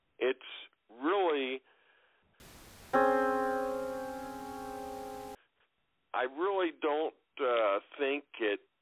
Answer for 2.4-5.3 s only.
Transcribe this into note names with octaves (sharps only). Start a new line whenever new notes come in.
C4 C#4 G#4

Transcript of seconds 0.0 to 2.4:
It's really,